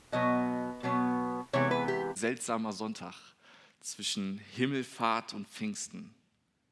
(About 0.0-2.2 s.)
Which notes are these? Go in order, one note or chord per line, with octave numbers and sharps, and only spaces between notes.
B2 F#3 B3 D#5
B2 F#3 B3
C3 E3 G#3 B3 C#5
B4
G4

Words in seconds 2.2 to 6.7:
seltsamer Sonntag zwischen Himmelfahrt und Pfingsten.